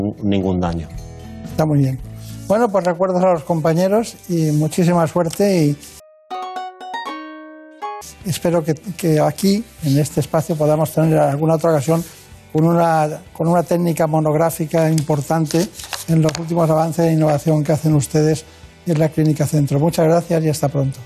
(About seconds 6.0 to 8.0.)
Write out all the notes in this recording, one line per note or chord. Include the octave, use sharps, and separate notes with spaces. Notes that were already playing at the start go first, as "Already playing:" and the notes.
Already playing: D#5
F#4 C#5 D#6
C#6
F#5
F#5
A#5
D#4 A#4 C#5 C#6
G#4 D#5 C#6